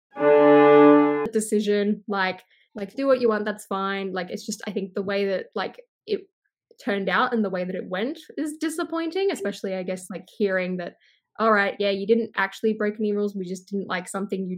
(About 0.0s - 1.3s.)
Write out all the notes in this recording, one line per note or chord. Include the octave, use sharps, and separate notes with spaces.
D3 D4 G#5